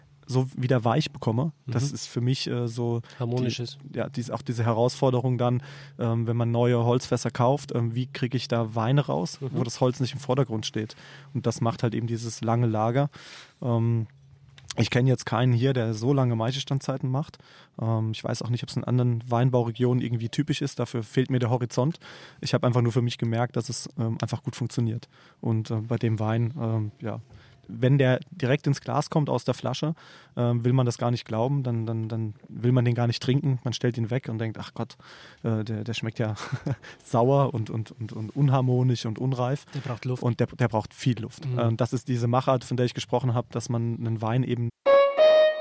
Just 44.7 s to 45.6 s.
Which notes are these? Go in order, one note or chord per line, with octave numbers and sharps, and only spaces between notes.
C#5
D#5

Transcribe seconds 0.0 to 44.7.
so wieder weich bekomme. Mhm. Das ist für mich äh, so harmonisches. Die, ja, dies, auch diese Herausforderung dann, ähm, wenn man neue Holzfässer kauft, ähm, wie kriege ich da Weine raus, mhm. wo das Holz nicht im Vordergrund steht. Und das macht halt eben dieses lange Lager. Ähm, ich kenne jetzt keinen hier, der so lange Maischestandzeiten macht. Ähm, ich weiß auch nicht, ob es in anderen Weinbauregionen irgendwie typisch ist. Dafür fehlt mir der Horizont. Ich habe einfach nur für mich gemerkt, dass es ähm, einfach gut funktioniert. Und äh, bei dem Wein, ähm, ja, wenn der direkt ins Glas kommt aus der Flasche, ähm, will man das gar nicht glauben, dann, dann, dann will man den gar nicht trinken. Man stellt ihn weg und denkt, ach Gott, äh, der, der schmeckt ja sauer und, und, und, und unharmonisch und unreif. Der braucht Luft. Und der, der braucht viel Luft. Mhm. Ähm, das ist diese Machart, von der ich gesprochen habe, dass man einen Wein eben